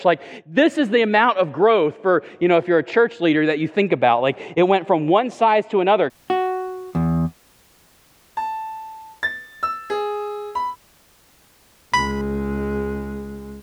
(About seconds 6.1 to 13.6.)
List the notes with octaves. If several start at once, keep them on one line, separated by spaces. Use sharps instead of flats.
F#4
E2
A5
A6
E6
G#4
B5
C#2 G#3 B5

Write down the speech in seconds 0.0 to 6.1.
Like this is the amount of growth for, you know, if you're a church leader that you think about. Like it went from one size to another.